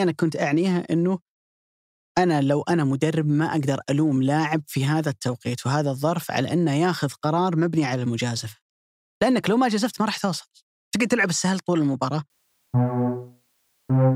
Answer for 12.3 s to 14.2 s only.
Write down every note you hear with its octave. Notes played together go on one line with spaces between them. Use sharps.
B2
C3